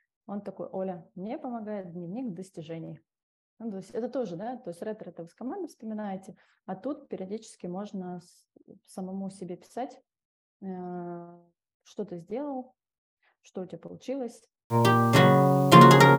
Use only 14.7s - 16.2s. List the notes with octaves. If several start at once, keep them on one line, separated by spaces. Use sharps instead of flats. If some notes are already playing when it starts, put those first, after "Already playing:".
Already playing: A#2 A#3
G4
C#3 F#3 B3 F#4
C#3 F3 A#3 F4
F#4
G#4
A#4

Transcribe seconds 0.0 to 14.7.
Он такой, Оля, мне помогает дневник достижений. Ну, то есть это тоже, да, то есть ретро это вы с командой вспоминаете, а тут периодически можно самому себе писать, э, что ты сделал, что у тебя получилось,